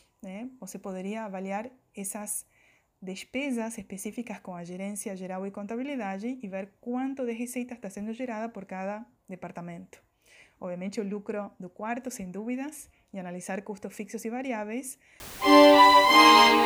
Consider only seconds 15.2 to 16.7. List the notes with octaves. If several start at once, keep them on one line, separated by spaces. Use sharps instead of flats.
D4 G4 C6
B5
A#3 D#4 G#4 C6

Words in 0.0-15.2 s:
né? você poderia avaliar esas despesas específicas con a gerência geral e contabilidade e ver quanto de receita está sendo gerada por cada departamento. Obviamente o lucro do quarto, sin dúvidas, y analizar custos fixos y variáveis